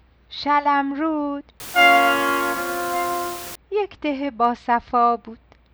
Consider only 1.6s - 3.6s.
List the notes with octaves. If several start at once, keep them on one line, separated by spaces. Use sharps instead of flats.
A#3 C#4 F4 F5
C4 F4
F5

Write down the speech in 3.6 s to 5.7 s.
یک ده با صفا بود.